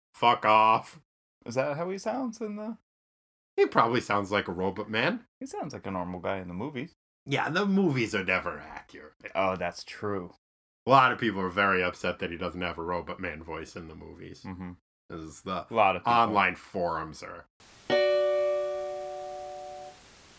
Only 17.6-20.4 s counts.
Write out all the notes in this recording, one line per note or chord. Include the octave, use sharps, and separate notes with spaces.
F#4 D5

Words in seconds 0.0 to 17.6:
Fuck off. Is that how he sounds in the he probably sounds like a robot man. He sounds like a normal guy in the movies. Yeah, the movies are never accurate. Oh, that's true. A lot of people are very upset that he doesn't have a robot man voice in the movies. hmm 'Cause the A lot of people. online forums are